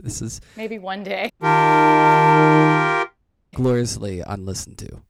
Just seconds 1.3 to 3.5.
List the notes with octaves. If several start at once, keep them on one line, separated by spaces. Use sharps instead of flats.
D#3 F4 G4 A#4 A5